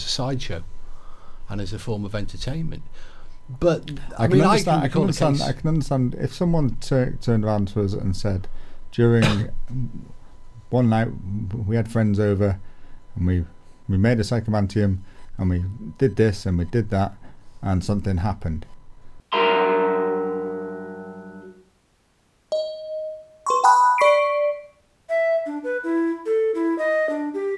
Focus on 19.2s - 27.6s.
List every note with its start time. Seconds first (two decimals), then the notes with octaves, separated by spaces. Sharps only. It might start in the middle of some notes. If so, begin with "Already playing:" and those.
19.33 G2 F#3 A#4 E5 A#5 C6
22.52 D#5
23.46 B4 C6 C#6
23.64 F#5 G5 A5 B5 D#6 F#6
23.98 D5 C#6 B6 C7 D7
25.09 E5
25.46 D4
25.64 B4
25.84 E4
26.26 A4
26.55 E4
26.78 D#5
27.09 D4
27.34 G4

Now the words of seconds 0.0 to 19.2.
a sideshow and as a form of entertainment. But I, I, can mean, I understand. can, I can understand. I can understand if someone tur- turned around to us and said, during one night we had friends over and we we made a psychomantium and we did this and we did that and something happened.